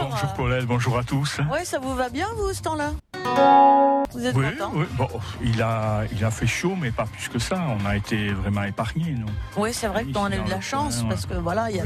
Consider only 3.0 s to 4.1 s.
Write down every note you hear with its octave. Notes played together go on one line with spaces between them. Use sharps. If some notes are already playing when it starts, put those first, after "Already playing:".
F#4
B3
C#4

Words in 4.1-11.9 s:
Vous êtes oui, content? oui. Bon, il a, il a fait chaud, mais pas plus que ça. On a été vraiment épargnés, nous. Oui, c'est vrai qu'on a eu de la chance parce que voilà, il y a